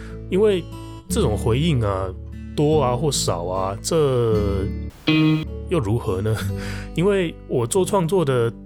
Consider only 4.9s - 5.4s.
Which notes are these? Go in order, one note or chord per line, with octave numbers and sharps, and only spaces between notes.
D#3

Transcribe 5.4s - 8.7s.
又如何呢？因为我做创作的。